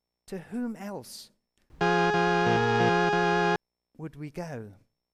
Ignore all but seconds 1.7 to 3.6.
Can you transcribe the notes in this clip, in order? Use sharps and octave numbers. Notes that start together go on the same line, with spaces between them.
F3 G#4
F3
A#2
F3
F3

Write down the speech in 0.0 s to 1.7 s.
To whom else